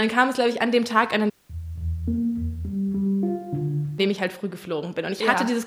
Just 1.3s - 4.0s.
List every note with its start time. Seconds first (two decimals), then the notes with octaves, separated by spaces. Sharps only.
1.50 E2
1.78 E2
2.08 A#3
2.37 E2
2.65 G3
2.94 G3
3.23 F4
3.53 D3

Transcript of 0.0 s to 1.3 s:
dann kam es, glaube ich, an dem Tag an, an